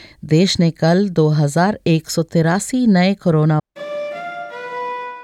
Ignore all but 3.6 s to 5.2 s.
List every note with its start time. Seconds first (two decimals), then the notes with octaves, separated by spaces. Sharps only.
3.76 D5
4.14 F5
4.50 B4